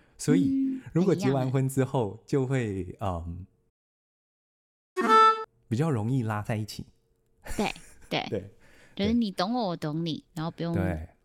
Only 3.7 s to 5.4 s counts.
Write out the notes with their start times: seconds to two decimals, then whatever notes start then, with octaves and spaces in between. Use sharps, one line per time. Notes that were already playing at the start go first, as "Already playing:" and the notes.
4.97 F#4
5.02 A#3
5.08 A4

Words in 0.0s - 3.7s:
所以如果结完婚之后，就会嗯。